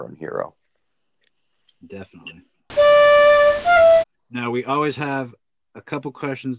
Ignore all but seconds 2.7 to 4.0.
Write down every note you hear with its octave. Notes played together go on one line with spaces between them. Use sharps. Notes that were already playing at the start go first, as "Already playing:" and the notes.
D5
F5
E5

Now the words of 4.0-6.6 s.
Now we always have a couple questions